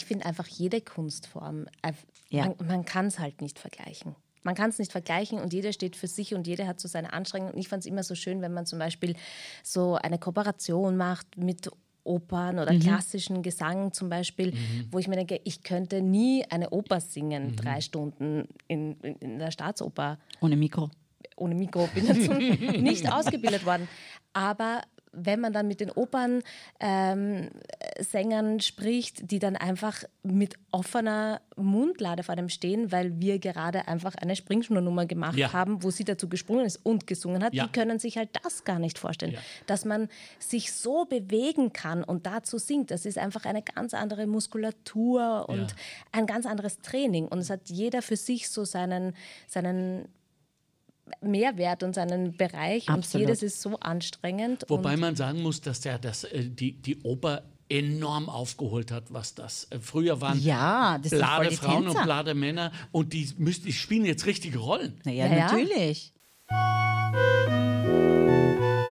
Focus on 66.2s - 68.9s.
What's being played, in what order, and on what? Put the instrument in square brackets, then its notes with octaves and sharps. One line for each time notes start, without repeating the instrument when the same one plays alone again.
[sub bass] A2 [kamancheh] F#5 C#6
[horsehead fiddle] B4 [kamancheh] C5
[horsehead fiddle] B3 [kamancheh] D#5
[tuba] E2 [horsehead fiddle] F#4
[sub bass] C3 [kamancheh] A5
[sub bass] A#2 [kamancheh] B4 A5